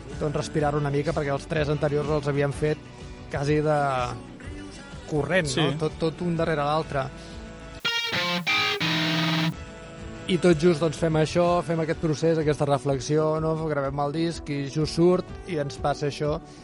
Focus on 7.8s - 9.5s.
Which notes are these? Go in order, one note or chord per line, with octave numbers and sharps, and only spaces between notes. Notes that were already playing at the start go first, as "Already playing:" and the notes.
A#4 A#5
E2 F3
G#4 G5
E3 D#4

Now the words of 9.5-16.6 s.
i tot just doncs, fem això, fem aquest procés, aquesta reflexió, no? gravem el disc i just surt i ens passa això,